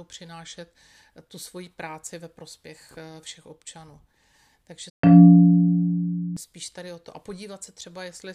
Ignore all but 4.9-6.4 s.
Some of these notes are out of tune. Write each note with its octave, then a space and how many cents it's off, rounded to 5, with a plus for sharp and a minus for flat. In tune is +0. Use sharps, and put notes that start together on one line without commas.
F3 -5 D4 -40